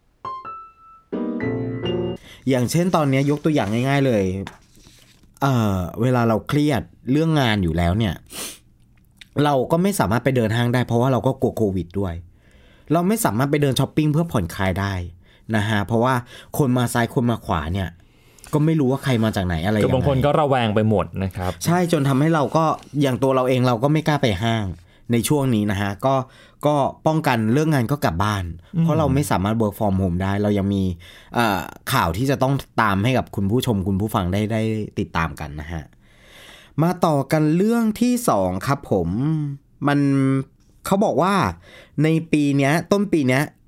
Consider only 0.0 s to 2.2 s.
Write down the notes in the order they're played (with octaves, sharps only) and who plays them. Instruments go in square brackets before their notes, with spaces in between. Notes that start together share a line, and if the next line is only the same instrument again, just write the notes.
[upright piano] C6
E6
G3 A#3 B3 D#4
A#1 C3 A4 B6
D#1 F3 A#3 F#4 F7